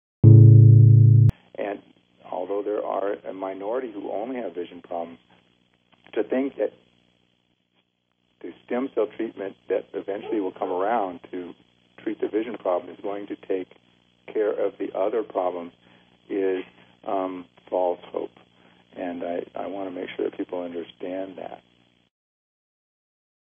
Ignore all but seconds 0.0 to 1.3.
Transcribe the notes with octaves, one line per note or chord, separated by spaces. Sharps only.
A2 C#3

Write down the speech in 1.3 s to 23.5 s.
And although there are a minority who only have vision problems, to think that the stem cell treatment that eventually will come around to treat the vision problem is going to take care of the other problems is um, false hope. And I, I want to make sure that people understand that.